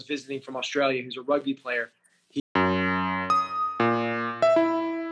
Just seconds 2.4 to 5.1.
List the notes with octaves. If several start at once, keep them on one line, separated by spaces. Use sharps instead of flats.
F#2
D#6
A#2
E5
E4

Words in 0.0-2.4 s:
visiting from Australia who's a rugby player. He